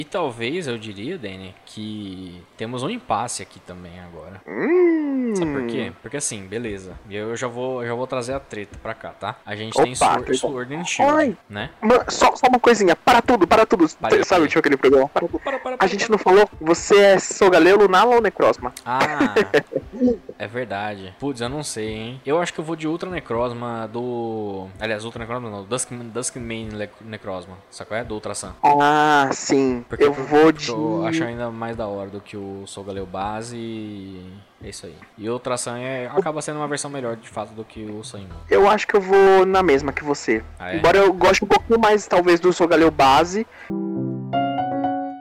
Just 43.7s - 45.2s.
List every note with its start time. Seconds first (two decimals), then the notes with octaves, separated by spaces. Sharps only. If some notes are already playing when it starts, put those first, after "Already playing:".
Already playing: E3 G3
43.96 C3
44.33 C#4 F5
44.58 F#5
44.71 C#4
44.84 F#5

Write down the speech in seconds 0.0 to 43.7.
talvez eu diria, Danny, que temos um impasse aqui também agora. Hum, Sabe por quê? Porque assim, beleza. E eu já vou, já vou trazer a treta pra cá, tá? A gente Opa, tem Sword. Sword and Shield, Ai. né? Mano, só, só uma coisinha, para tudo, para tudo. Parei, Sabe, parei. tinha aquele programa? Para tudo. Para, para, A para, gente para. não falou, você é Sogaleu, Lunala ou Necrosma? Ah, é verdade. Putz, eu não sei, hein? Eu acho que eu vou de Ultra Necrosma do. Aliás, Ultra Necrosma não, Dusk, Duskmane Le- Necrosma. Qual é? Do Ultra Sun. Ah, sim. Porque eu vou de. Eu acho ainda mais da hora do que o Sogaleu base e. É isso aí. E o Ultra Sun é, acaba sendo uma versão melhor de fato do que o Sun. Eu acho que eu vou na mesma que você. Ah, é? Embora eu goste um pouquinho mais, talvez, do Sogaleu base,